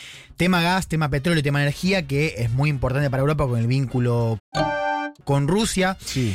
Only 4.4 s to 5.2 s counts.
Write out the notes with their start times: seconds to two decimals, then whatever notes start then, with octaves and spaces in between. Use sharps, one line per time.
4.55 D4 D#4 D5 F#5 G5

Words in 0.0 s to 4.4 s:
Tema gas, tema petróleo, tema energía, que es muy importante para Europa con el vínculo